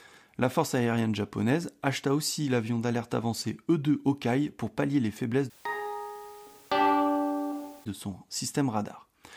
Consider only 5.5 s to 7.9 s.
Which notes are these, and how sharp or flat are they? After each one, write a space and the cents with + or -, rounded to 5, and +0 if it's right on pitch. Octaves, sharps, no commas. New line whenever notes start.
G#4 +0 A#5 +0
D4 -20 G4 +0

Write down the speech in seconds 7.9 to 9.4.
de son système radar.